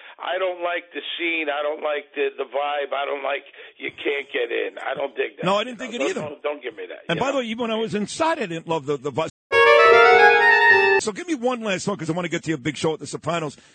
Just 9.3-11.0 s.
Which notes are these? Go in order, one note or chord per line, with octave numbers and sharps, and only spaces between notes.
A#4 C#5
D5
E5
A#4
A4 F5
F#5
G#4
G#5
A#5
A5
A#5
G4 A5